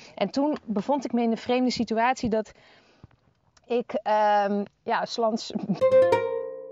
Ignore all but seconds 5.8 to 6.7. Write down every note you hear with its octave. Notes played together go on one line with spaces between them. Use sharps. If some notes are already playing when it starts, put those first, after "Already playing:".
C5
C4
F4
A#4